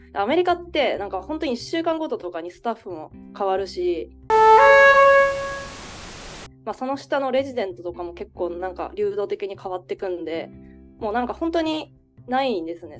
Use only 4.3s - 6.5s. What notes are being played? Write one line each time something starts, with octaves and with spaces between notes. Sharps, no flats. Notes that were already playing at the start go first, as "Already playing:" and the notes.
Already playing: A4
C#5
C#5